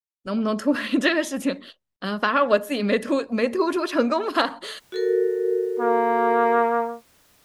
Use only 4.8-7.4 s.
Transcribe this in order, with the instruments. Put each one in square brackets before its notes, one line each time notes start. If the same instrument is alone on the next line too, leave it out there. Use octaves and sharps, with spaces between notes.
[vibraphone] F#4 A4 A#4
[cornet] A#3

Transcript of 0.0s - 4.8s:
能不能突围 这个事情，嗯，反正我自己没突没突出成功吧。